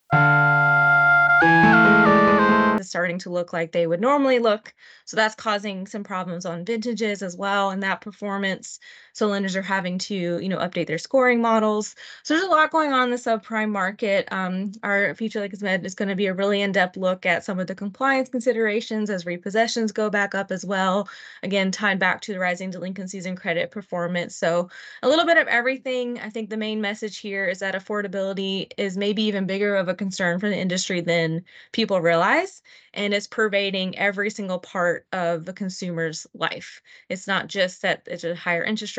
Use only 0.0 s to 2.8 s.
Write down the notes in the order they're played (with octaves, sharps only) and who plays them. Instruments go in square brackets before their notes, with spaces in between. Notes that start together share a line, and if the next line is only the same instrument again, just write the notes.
[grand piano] D3 [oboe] F5
[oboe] F5
[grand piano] E3 [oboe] G#5
[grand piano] A3
[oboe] F5
[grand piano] G#3
[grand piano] G#3 [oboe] D5
[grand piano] G#3
[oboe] C5
[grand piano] A3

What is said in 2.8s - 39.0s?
is starting to look like they would normally look. So that's causing some problems on vintages as well and that performance. So lenders are having to, you know, update their scoring models. So there's a lot going on in the subprime market. Um, our Future Like Med is going to be a really in-depth look at some of the compliance considerations as repossessions go back up as well. Again, tied back to the rising delinquencies and credit performance. So a little bit of everything. I think the main message here is that affordability is maybe even bigger of a concern for the industry than people realize. And it's pervading every single part of the consumer's life. It's not just that it's a higher interest